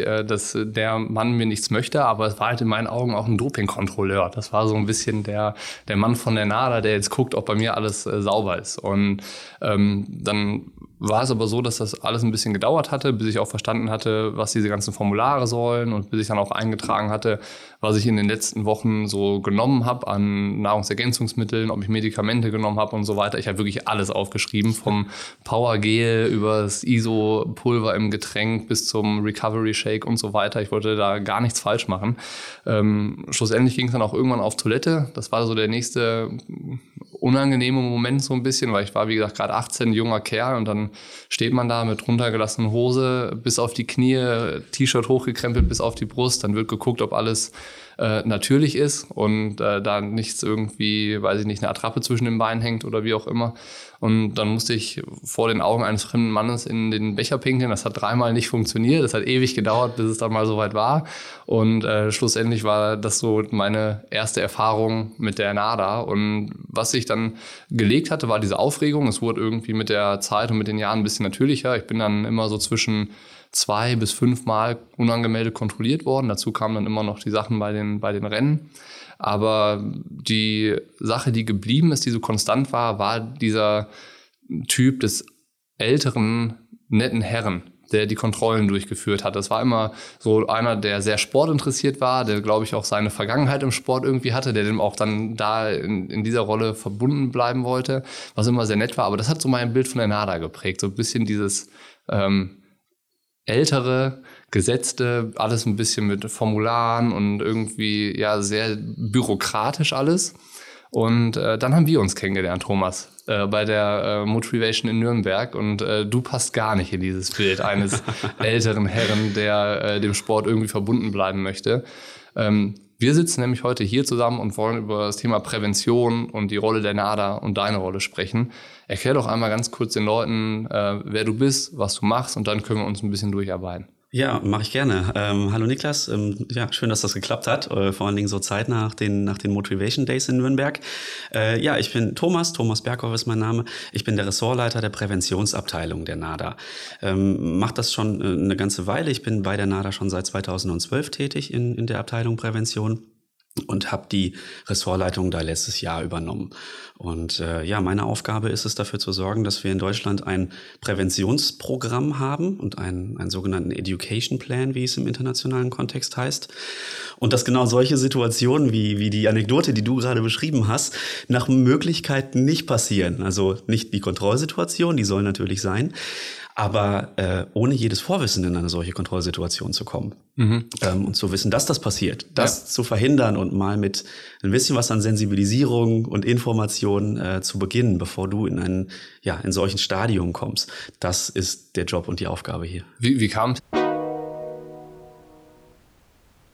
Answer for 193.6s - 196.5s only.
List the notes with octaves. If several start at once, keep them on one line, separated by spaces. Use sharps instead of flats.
D#3 A#3 D#4 F#4 B4